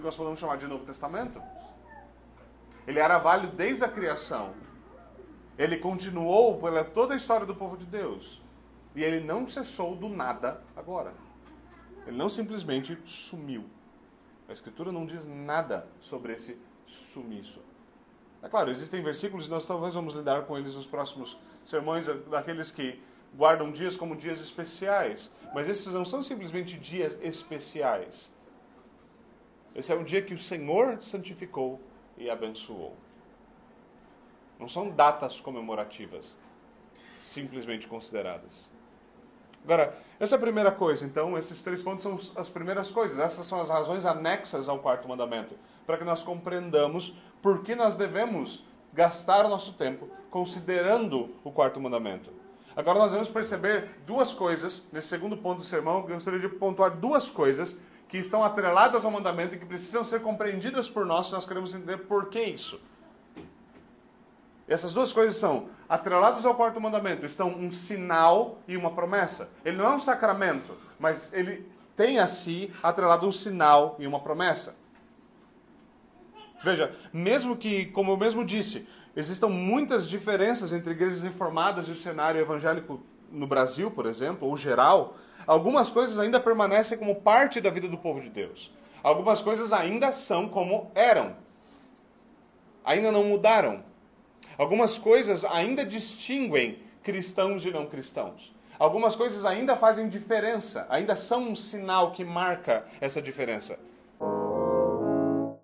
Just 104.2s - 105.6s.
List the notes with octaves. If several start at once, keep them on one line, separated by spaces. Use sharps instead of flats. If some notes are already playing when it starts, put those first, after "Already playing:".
Already playing: G2 D#3 G#3 B3
E2 C#3 F3 A#3 C5
A2 E3 G#3 C#4